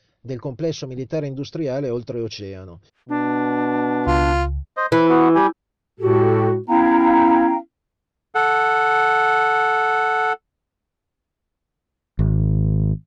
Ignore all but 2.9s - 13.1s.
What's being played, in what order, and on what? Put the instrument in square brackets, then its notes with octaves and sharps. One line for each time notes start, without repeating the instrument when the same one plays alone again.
[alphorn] B2 [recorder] D4
[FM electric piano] C#2 [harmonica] F4
[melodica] C5 D#5
[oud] E3 [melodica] B4
[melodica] B3 F#4
G3 G4 G#5
[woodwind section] A2 G#3 F#4 [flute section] G4 A4
[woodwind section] B3 C#4 E4 [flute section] F5 G5 A#5
[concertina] A4 F#5
[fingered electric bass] G#1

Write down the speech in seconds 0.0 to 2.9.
del complesso militare industriale oltreoceano.